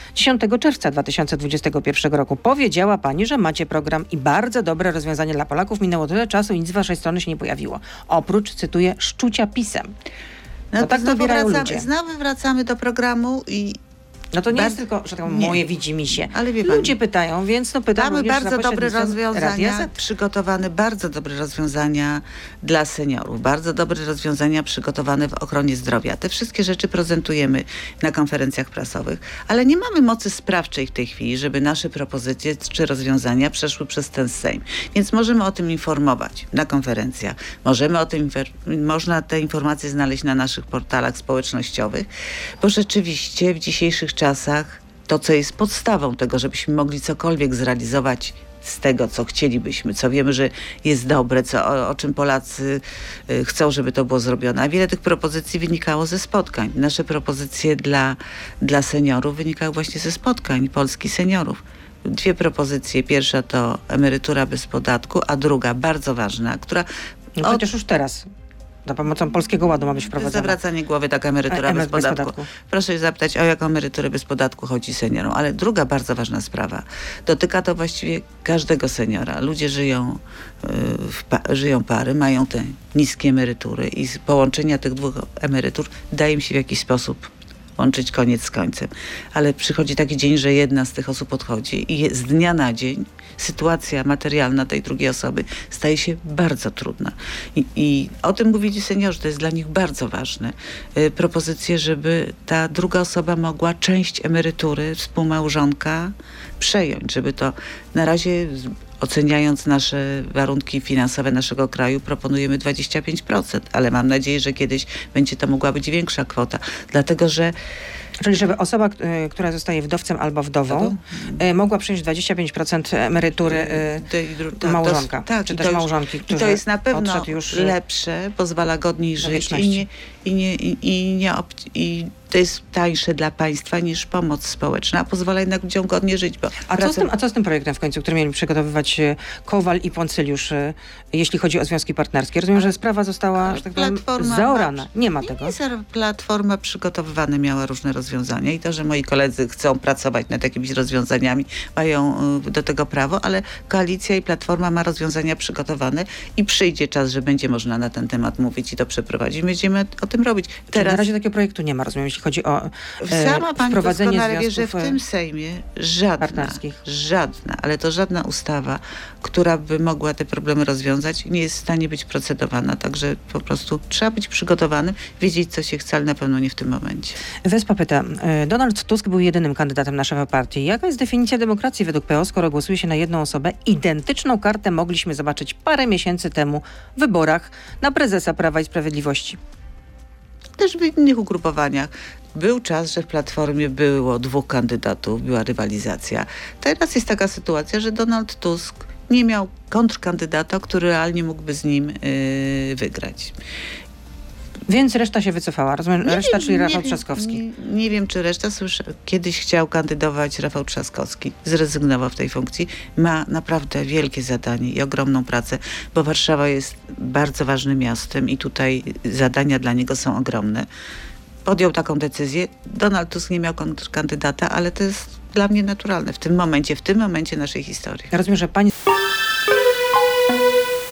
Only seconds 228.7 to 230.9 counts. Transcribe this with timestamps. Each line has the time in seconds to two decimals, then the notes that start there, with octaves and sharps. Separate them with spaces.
228.87 G4 A#5 D6 E6 G6 A6
229.48 G#4 B4 C5
229.94 G#5 C6
230.29 B3